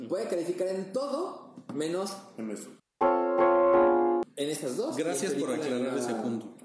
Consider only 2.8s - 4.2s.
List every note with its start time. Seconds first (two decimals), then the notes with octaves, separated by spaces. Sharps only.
3.01 C4 F4 A4 C#5
3.38 C4 F4 A4 C#5
3.73 B3 D4 F4 G#4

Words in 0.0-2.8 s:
Puede calificar en todo menos En eso.